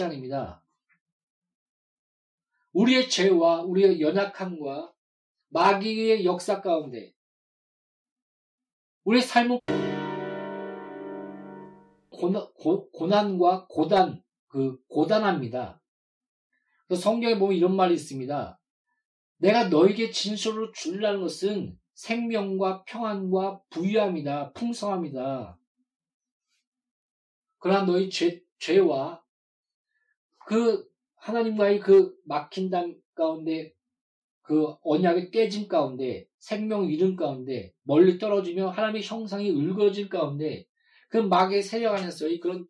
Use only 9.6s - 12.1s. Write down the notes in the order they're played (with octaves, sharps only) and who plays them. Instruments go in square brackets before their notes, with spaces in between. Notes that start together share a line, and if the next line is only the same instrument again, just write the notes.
[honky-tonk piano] D3 G3 D#4 E4 F#4 A#4